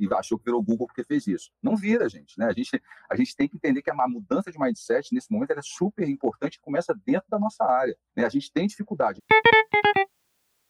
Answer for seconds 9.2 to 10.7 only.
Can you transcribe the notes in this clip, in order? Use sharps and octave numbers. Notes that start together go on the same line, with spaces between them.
A4
A#4
A4
G#4
G#4
G4